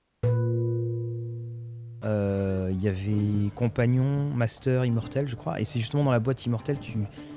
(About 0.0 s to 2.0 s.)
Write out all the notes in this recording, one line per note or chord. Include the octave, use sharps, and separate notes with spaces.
A#2 B4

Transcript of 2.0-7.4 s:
Euh, il y avait compagnon, master, immortel, je crois. Et c'est justement dans la boîte immortel, tu,